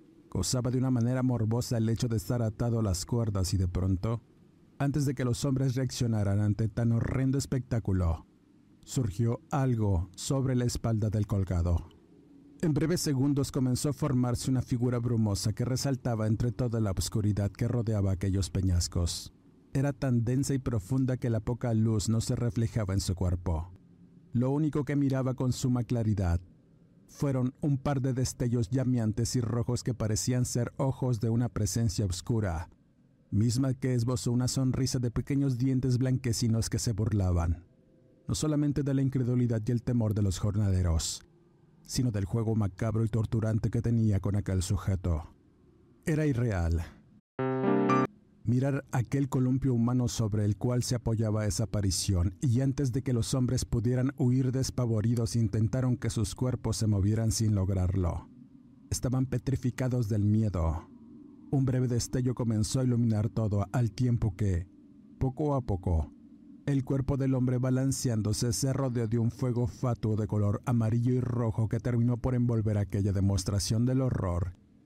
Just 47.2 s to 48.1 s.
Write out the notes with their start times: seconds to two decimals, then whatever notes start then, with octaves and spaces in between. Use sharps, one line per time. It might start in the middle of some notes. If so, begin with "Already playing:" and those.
47.39 C3
47.63 G3 A#3 D4
47.89 C3 D6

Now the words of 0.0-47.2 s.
gozaba de una manera morbosa el hecho de estar atado a las cuerdas y de pronto, antes de que los hombres reaccionaran ante tan horrendo espectáculo, surgió algo sobre la espalda del colgado. En breves segundos comenzó a formarse una figura brumosa que resaltaba entre toda la oscuridad que rodeaba aquellos peñascos. Era tan densa y profunda que la poca luz no se reflejaba en su cuerpo. Lo único que miraba con suma claridad fueron un par de destellos llameantes y rojos que parecían ser ojos de una presencia oscura, misma que esbozó una sonrisa de pequeños dientes blanquecinos que se burlaban, no solamente de la incredulidad y el temor de los jornaleros, sino del juego macabro y torturante que tenía con aquel sujeto. Era irreal.